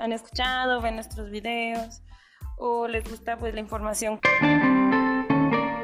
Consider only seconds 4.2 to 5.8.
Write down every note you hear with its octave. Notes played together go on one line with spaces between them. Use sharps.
C5 D5
D#2 D4 D5 A5
G3 C4
C4 A4
D#2 C#4 A4
A#3 A#4 D5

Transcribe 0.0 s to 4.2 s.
han escuchado, ven nuestros videos o les gusta pues la información